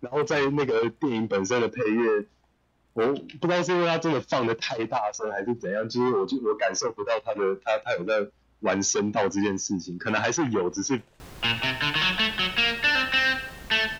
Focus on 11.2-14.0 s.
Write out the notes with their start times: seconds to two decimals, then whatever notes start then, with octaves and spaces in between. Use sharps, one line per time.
11.44 A#2
11.63 C3
11.82 D3
11.95 D#3
12.02 F#3
12.19 A3
12.39 F#3
12.58 A#3
12.84 D4
12.95 C4
13.14 C4
13.71 A3